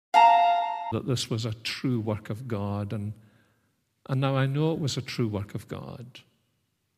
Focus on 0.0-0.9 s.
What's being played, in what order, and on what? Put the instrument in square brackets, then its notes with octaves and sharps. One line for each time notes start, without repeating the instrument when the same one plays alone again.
[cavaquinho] F5 A5 A#5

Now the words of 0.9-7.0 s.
that this was a true work of God, and, and now I know it was a true work of God.